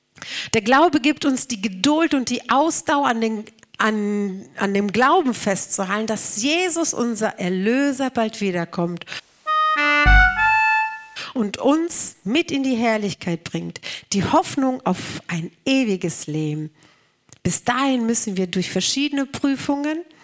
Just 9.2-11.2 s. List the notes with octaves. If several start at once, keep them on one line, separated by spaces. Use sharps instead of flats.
D#5
D4
G1 F#5
F6
A5